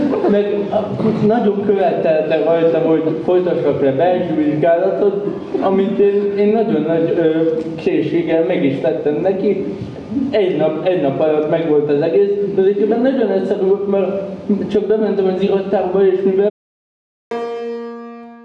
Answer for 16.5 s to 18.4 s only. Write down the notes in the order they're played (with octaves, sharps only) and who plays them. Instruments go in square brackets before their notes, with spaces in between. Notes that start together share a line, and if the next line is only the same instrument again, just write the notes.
[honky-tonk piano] A#3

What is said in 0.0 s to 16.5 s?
meg nagyon követelte rajtam, hogy folytassak le belső vizsgálatot, amit én, én nagyon nagy ö, készséggel meg is tettem neki, egy nap, egy nap alatt meg volt az egész, de egyébként nagyon egyszerű volt, mert csak bementem az irattába, és mivel